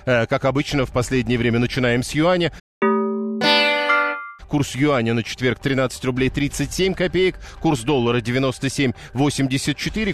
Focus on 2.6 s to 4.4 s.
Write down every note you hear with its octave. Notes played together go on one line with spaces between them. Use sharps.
A3 G4
B3 D4
D6 F6 C7